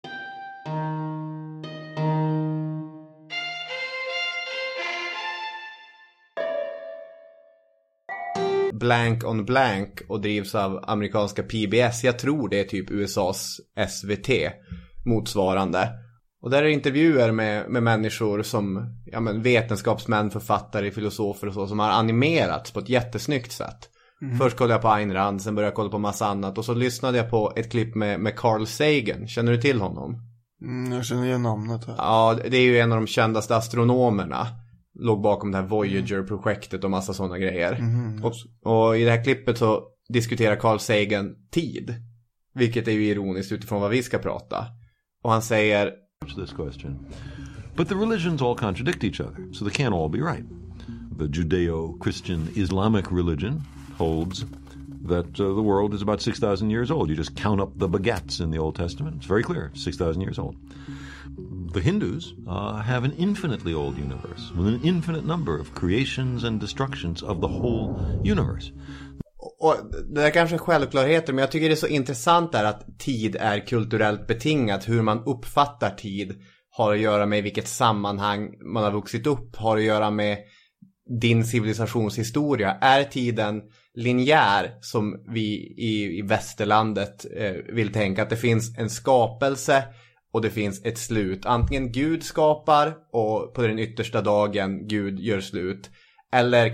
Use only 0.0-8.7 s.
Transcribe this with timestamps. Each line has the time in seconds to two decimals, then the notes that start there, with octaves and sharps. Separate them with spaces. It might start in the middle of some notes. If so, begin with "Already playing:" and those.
0.04 G5
0.66 D#3
1.64 D#5
1.97 D#3
3.30 F5
3.67 C5
4.07 F5
4.46 C5
4.76 F4
5.14 A5
6.37 C#5 D5 E5
8.09 F5 G5
8.35 F3 G4